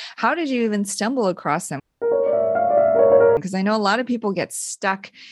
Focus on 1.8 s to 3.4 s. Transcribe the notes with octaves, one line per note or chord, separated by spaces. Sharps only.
A#4
C#5
D5
E5
F5
D5
E5
A#4
C#5
C#5
A#4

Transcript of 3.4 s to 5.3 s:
Because I know a lot of people get stuck